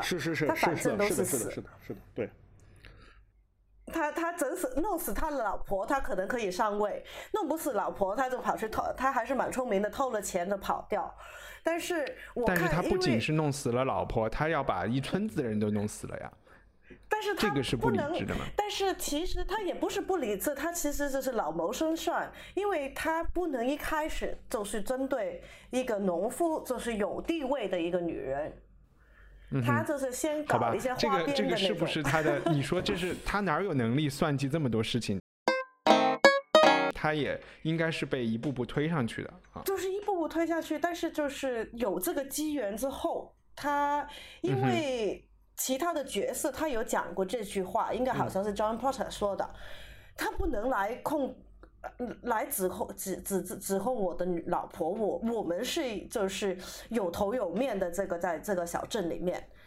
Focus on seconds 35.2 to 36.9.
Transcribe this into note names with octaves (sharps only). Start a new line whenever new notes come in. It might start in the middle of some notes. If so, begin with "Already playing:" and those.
C5
D#3 A3 C4
C#5
D#5
D#3 F#3 C#4